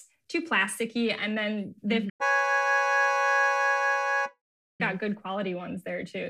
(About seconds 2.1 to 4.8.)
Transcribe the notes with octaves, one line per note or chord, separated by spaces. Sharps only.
B4 C#5 G#5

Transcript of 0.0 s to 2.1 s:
too plasticky. And then they've mm-hmm.